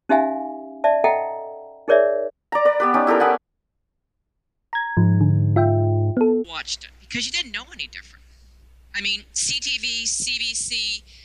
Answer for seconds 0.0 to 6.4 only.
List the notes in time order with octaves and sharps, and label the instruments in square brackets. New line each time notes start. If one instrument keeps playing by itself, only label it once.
[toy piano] C#4 D#4 G4 E5 F5 G#5
D5 E5 A5
A4 D#5 E5 F#5 G5 A#5
D#4 G#4 A#4 C#5 D5 E5
[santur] D5 A#5
B4 D5
B3 G4 B4
C#4 D#4 G4
E4 G4 A4 A#4
B3 F#5 G#5
[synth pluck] A#5 G#6
[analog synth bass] G#2 [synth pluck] F3
[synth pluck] D3
F4 E5 G5
B3 A4